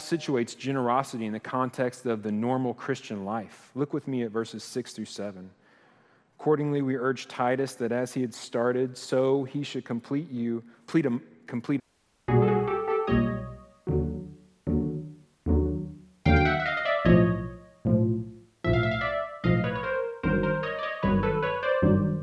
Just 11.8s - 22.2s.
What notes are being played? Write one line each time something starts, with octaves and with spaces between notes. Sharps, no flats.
B1 A#2 G3 F#4 G#4
A4
F#4 G#4
G4 A4
G4 A4
B1 A#2 G3 C#5 D#5
D#2 D3 F#3
D#2 D3 F#3
D#2 D3 F#3
D#2 D3 F#3 F5 G5
G5
E5 F#5
E5
D#5 F5
D#5
D5 E5
B1 A2 F3 C#5 D#5
B1 A2 F3
B1 A2 F3 E5
F5
E5
F5
D5 E5
B1 A2 F3 D#5 F5
B4 C#5
C#5
A#4 C5
G1 G2 D#3 F#3 A#4 C5
A#4 C5
C#5 D#5
D5
C#5 D#5
G1 G2 D#3 F#3 B4 C#5
A4 B4
B4 C#5
C5 D5
G1 G2 D#3 F#3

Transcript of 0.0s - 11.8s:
situates generosity in the context of the normal Christian life. Look with me at verses 6 through 7. Accordingly, we urge Titus that as he had started, so he should complete you, complete